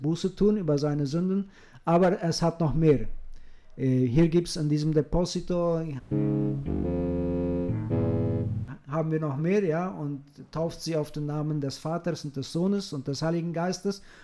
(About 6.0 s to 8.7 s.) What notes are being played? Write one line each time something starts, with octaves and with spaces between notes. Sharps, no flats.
G#2 C#3
G1 D#2
F2
A2 D#3
E2 G2 A#2 D3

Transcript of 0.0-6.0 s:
Buße tun über seine Sünden, aber es hat noch mehr. Äh, hier gibt es in diesem Deposito,